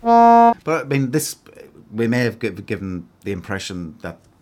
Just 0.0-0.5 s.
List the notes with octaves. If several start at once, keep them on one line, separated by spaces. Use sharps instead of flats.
A#3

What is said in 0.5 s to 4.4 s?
But I mean, this we may have giv given the impression that